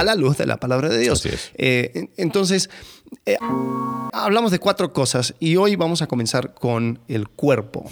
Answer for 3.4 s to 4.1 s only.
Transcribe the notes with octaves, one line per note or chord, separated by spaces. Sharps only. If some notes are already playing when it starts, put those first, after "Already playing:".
Already playing: A#3 C#6
C3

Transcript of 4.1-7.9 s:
hablamos de cuatro cosas y hoy vamos a comenzar con el cuerpo.